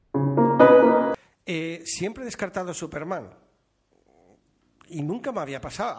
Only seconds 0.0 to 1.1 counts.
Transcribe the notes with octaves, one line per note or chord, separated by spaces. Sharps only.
C#3
A#3
C#4 B4 D#5
A#3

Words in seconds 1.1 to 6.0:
Eh, siempre he descartado Superman. y nunca me había pasado.